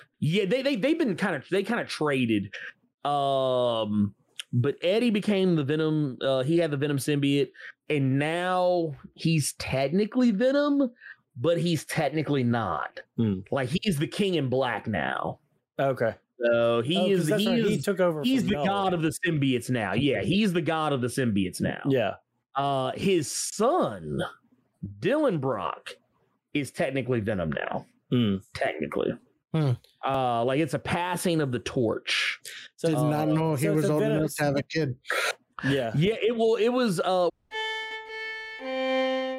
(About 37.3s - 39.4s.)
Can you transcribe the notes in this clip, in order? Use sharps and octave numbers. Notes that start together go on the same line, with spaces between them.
A4
A4
C4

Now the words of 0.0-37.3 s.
Yeah, they they they've been kind of they kind of traded. Um, but Eddie became the Venom. Uh, he had the Venom symbiote, and now he's technically Venom, but he's technically not. Hmm. Like he's the King in Black now. Okay. So he Oh, is he is he took over. he's the Noah. god of the symbiotes now. Yeah, he's the god of the symbiotes now. Yeah. Uh, his son, Dylan Brock, is technically Venom now. Hmm. Technically. Hmm. Uh, like it's a passing of the torch. So Did not know he so was the old enough to have a kid. Yeah. Yeah, it well, it was uh